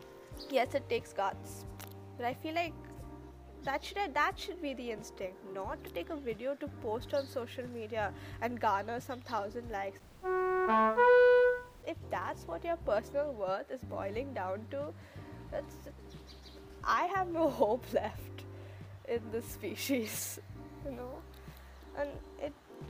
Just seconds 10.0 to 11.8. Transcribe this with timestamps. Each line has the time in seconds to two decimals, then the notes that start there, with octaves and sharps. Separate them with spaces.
10.24 F#4
10.67 A3
10.97 B4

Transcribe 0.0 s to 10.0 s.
yes it takes guts. But i feel like that should that should be the instinct not to take a video to post on social media and garner some thousand likes.